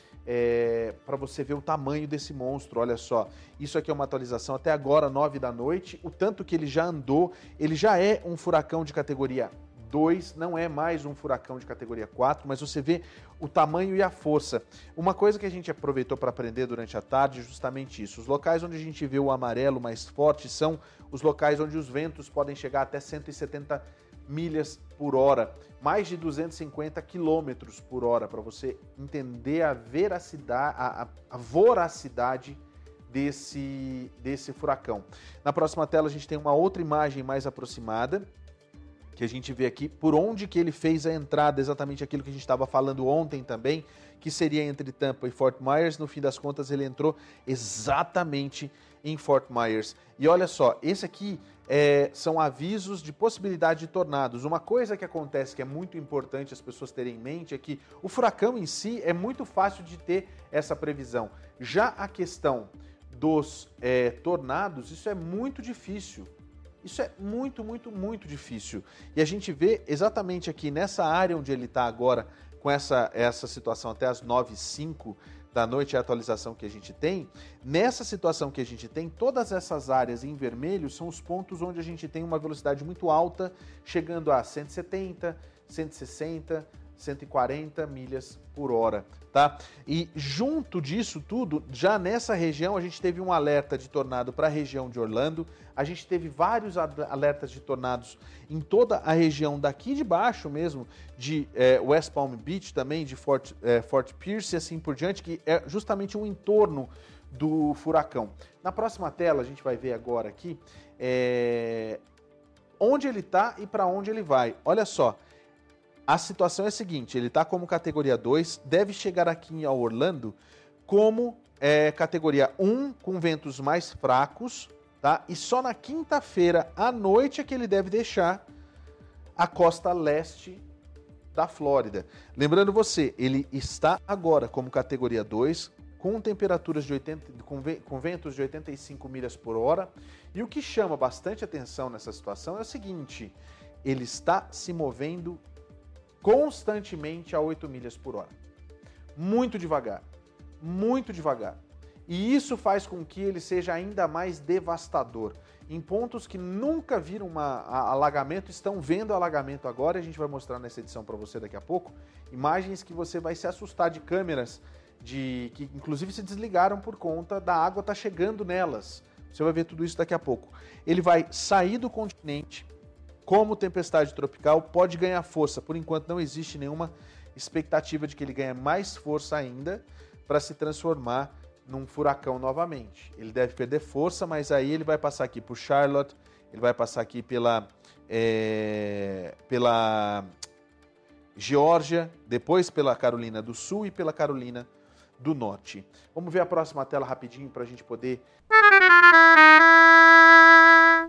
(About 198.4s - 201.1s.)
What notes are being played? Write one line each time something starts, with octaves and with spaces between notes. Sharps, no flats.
A4
G#4
G4
F#4
F4
F4
E4
D#4
E4